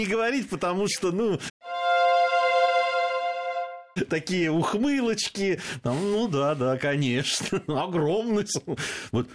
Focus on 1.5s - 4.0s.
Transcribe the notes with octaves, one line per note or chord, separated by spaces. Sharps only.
C5 F5